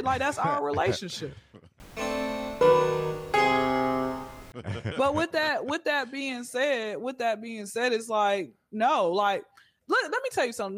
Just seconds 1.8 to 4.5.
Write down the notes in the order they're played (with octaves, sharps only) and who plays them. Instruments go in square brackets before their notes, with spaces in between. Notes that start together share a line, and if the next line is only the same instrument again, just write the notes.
[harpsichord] A3 C4 D4
[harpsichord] D#3 F#3 D4 [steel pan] B4
[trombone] C3 [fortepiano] G#4 [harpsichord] C#5 C6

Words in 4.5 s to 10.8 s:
but with that, with that being said, with that being said, it's like no, like Look, let me tell you something.